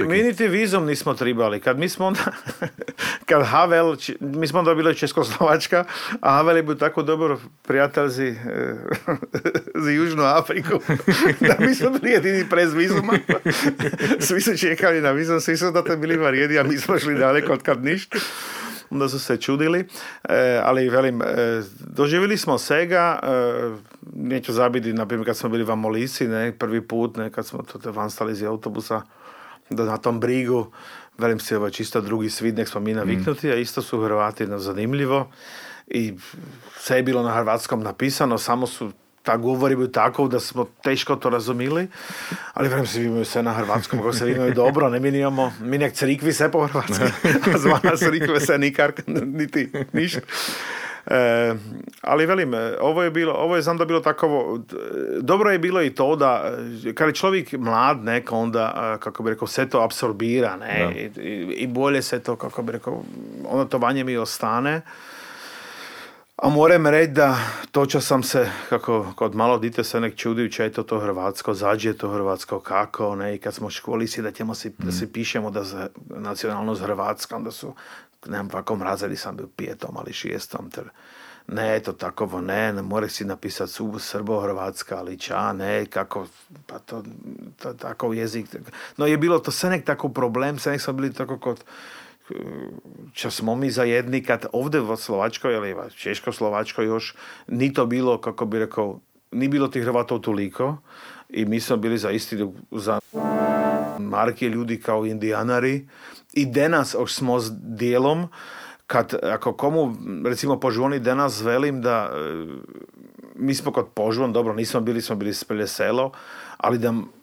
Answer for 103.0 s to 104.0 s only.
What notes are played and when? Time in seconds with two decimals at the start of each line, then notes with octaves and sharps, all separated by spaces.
103.15 G#2 B2 D3 A3